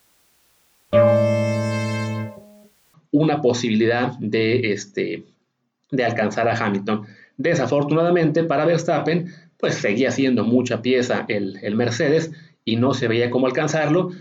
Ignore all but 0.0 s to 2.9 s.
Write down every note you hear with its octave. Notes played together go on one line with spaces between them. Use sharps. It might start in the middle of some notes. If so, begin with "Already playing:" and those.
A2 G#3 A4 C5 D5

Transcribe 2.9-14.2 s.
una posibilidad de, este, de alcanzar a Hamilton. Desafortunadamente para Verstappen, pues seguía siendo mucha pieza el, el, Mercedes y no se veía cómo alcanzarlo.